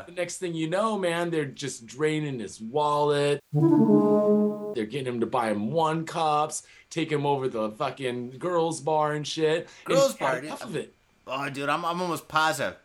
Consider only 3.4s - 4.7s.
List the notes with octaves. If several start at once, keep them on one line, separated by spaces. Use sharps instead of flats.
D3
E4
D4
A3
G#3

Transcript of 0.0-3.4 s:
And the next thing you know, man, they're just draining his wallet.